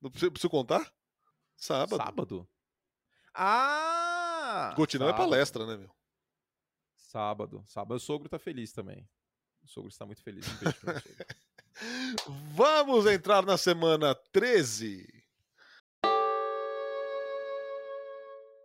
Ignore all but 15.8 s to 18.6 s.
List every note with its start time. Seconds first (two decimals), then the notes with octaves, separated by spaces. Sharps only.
16.04 G4 A4 C#5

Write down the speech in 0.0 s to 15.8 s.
Preciso, preciso contar? Sábado. Sábado? Ah! Gotinão é palestra, né, meu? Sábado. Sábado. O sogro tá feliz também. O sogro está muito feliz. Vamos entrar na semana 13.